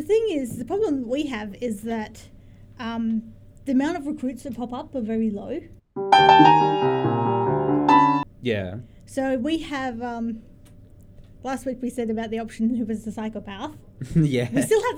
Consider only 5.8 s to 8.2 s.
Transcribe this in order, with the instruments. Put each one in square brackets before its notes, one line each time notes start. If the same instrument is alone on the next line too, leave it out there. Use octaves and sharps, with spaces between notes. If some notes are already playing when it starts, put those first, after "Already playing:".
[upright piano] G3
G5 A5
D#2
G5 A5
D#3
G#5 A#5
G3
C2
A#2
G3
D2
D3
C#4 A5 B5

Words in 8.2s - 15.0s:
Yeah. So we have. Um, last week we said about the option who was the psychopath. yeah. We still have